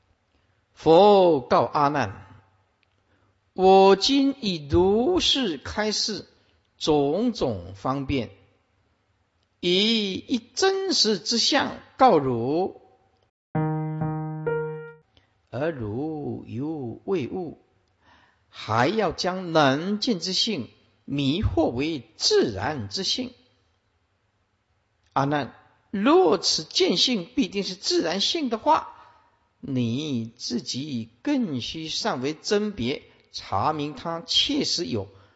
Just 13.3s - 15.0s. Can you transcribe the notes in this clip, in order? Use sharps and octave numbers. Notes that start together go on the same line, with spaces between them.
D#3
D#3
A#4